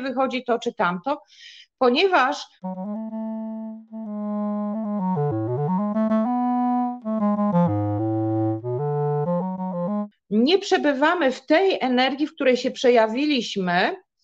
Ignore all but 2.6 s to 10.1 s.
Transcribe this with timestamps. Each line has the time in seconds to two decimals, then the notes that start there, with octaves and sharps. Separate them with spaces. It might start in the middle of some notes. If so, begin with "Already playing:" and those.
2.64 F#3
2.75 F#3
2.85 G#3
2.95 A3
3.11 A3
3.90 A3
4.06 G#3
4.74 A3
4.85 G#3
5.00 F#3
5.16 D3
5.31 A2
5.48 B2
5.57 D3
5.68 F#3
5.79 G#3
5.95 A3
6.10 A3
6.26 B3
7.04 A3
7.20 G#3
7.37 G#3
7.53 F3
7.68 G#2
7.99 A2
8.62 B2
8.79 D3
9.26 F3
9.41 F#3
9.57 F#3
9.73 F3
9.88 G#3